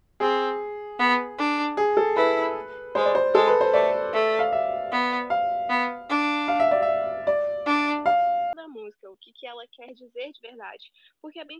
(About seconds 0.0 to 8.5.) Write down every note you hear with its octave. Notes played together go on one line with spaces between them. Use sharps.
C4 G#4
B3
D4
G#4
A4
E4 B4
G#3 C5
D5
C5
G#3 A4
B4
C5
A3 D5
A3
F5
E5
B3
F5
B3
D4
F5
E5
D5
E5
D5
D4
F5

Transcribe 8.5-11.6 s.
da música, o que, que ela quer dizer de verdade, porque é bem